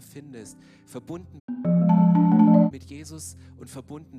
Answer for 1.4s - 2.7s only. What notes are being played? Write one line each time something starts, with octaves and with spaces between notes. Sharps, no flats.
B3
F3
G#3
A5
F3
D4 A5
A3
A5
F3
D5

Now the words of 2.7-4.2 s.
mit Jesus und verbunden